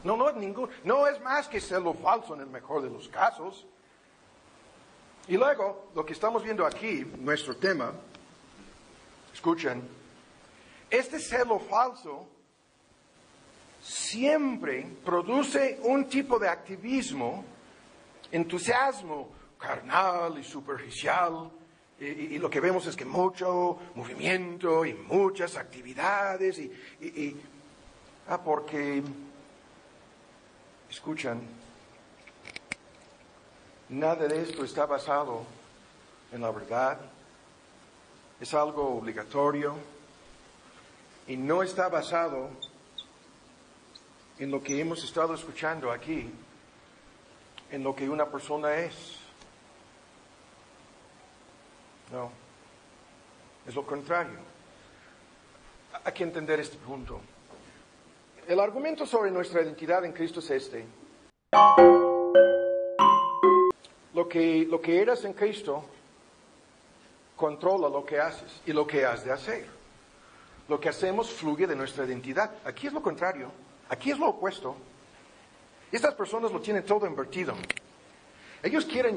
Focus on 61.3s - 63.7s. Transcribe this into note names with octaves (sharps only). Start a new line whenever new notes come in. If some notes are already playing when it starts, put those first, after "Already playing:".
D#5 G#5 C6 C#6
F4 C5 G5
C#5
B5 C6
F#4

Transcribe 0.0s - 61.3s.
No, no es ningún, no es más que celo falso en el mejor de los casos. Y luego, lo que estamos viendo aquí, nuestro tema, escuchen, este celo falso siempre produce un tipo de activismo, entusiasmo carnal y superficial, y, lo que vemos es que mucho movimiento y muchas actividades, y- y- ah, porque, escuchan, nada de esto está basado en la verdad, es algo obligatorio y no está basado en lo que hemos estado escuchando aquí, en lo que una persona es. No, es lo contrario. Hay que entender este punto. El argumento sobre nuestra identidad en Cristo es este.